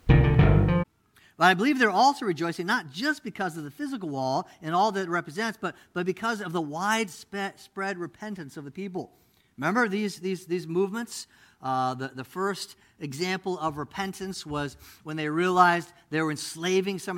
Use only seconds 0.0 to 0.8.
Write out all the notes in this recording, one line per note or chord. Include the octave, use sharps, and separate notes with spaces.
C2 A#2 D#3
D3
G1 G2 D3 D#3
F3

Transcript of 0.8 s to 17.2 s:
But I believe they're also rejoicing not just because of the physical wall and all that it represents, but, but because of the widespread repentance of the people. Remember these, these, these movements? Uh, the, the first example of repentance was when they realized they were enslaving some